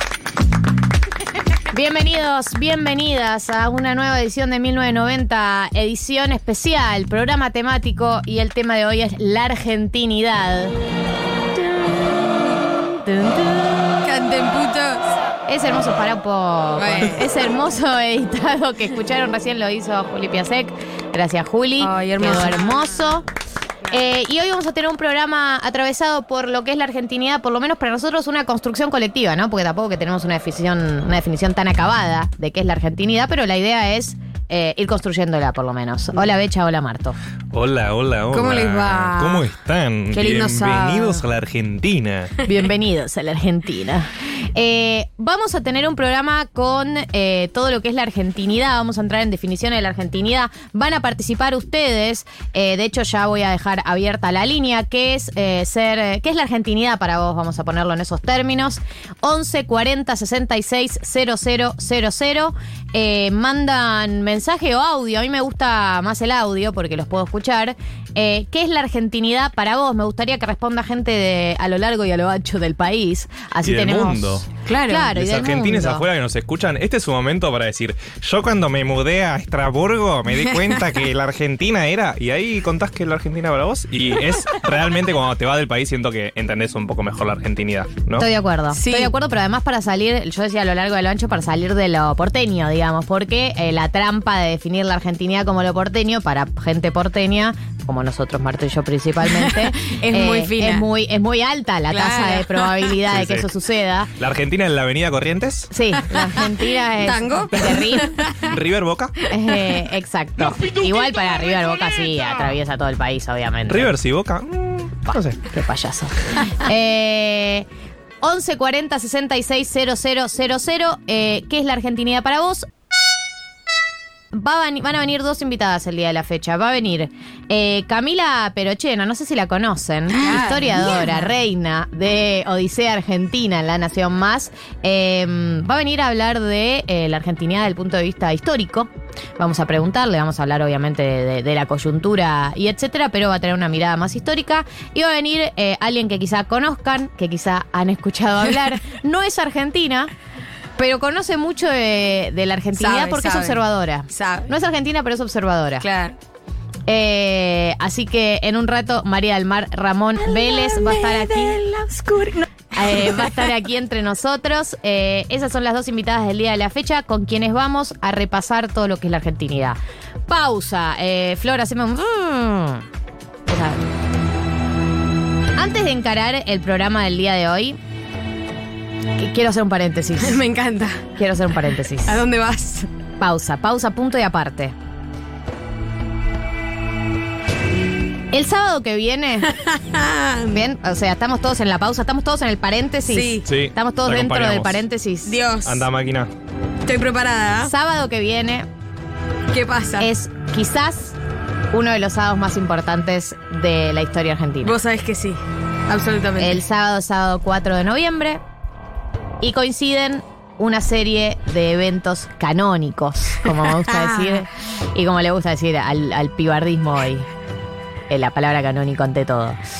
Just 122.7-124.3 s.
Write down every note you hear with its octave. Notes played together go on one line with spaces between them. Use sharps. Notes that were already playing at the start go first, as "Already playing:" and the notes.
F#5
E5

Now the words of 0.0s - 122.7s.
Bienvenidos, bienvenidas a una nueva edición de 1990, edición especial, programa temático y el tema de hoy es la argentinidad. Canten putos. Es hermoso, para un poco. Bueno. Es hermoso editado que escucharon recién lo hizo Juli Piasek. Gracias, Juli. Ay, hermoso. Quedó hermoso. Eh, y hoy vamos a tener un programa atravesado por lo que es la argentinidad, por lo menos para nosotros una construcción colectiva, ¿no? Porque tampoco que tenemos una definición, una definición tan acabada de qué es la argentinidad, pero la idea es eh, ir construyéndola por lo menos. Hola Becha, hola Marto. Hola, hola, hola. ¿Cómo les va? ¿Cómo están? Qué lindo Bienvenidos sábado. a la Argentina. Bienvenidos a la Argentina. Eh, vamos a tener un programa con eh, todo lo que es la argentinidad. Vamos a entrar en definiciones de la argentinidad. Van a participar ustedes. Eh, de hecho, ya voy a dejar abierta la línea. ¿Qué es ser, qué es la argentinidad para vos? Vamos a ponerlo en esos términos. 11 40 66 000. Eh, mandan mensaje o audio. A mí me gusta más el audio porque los puedo escuchar escuchar eh, ¿Qué es la argentinidad para vos? Me gustaría que responda gente de, a lo largo y a lo ancho del país. Así Y del tenemos. mundo. Claro. Claro, y Los argentines mundo. afuera que nos escuchan, este es su momento para decir, yo cuando me mudé a Estraburgo me di cuenta que la Argentina era, y ahí contás que es la Argentina para vos, y es realmente cuando te vas del país siento que entendés un poco mejor la argentinidad, ¿no? Estoy de acuerdo. Sí. Estoy de acuerdo, pero además para salir, yo decía a lo largo de lo ancho, para salir de lo porteño, digamos, porque eh, la trampa de definir la argentinidad como lo porteño, para gente porteña, como nosotros, Marto y yo principalmente, Es eh, muy fina. Es muy, es muy alta la Claro. tasa de probabilidad de que sí. eso suceda. La Argentina en la avenida Corrientes, Sí, la Argentina es. ¿Tango? de. River Boca, Eh, exacto. Igual para River Boca sí, atraviesa todo el país, obviamente. River sí Boca, mm, no sé. Qué payaso. Eh, 1140 66 000, eh, ¿qué es la Argentinidad para vos?